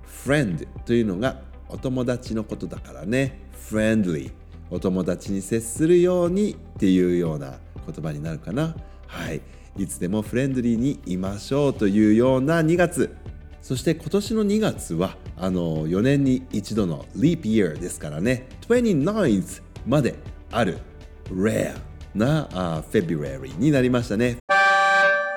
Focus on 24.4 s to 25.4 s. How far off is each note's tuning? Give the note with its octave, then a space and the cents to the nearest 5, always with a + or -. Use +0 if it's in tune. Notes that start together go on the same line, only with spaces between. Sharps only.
D5 -15 G5 +0